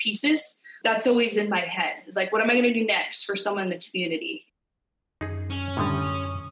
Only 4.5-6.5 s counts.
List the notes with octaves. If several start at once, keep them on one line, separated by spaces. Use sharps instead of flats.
F#2 D#4 G#4
C#4
A2 D3 G3 D#6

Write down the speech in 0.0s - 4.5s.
pieces. That's always in my head. It's like, what am I going to do next for someone in the community?